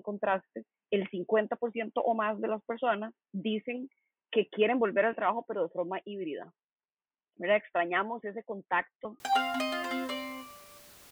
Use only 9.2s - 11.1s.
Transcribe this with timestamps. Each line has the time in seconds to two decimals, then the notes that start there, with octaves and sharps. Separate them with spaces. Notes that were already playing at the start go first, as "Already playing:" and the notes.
9.25 G5
9.35 C4 F5
9.54 C4
9.60 D#5
9.72 F4
9.84 C5
9.91 C4
10.09 C4 D5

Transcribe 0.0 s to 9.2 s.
contraste, el 50% o más de las personas dicen que quieren volver al trabajo pero de forma híbrida, Extrañamos ese contacto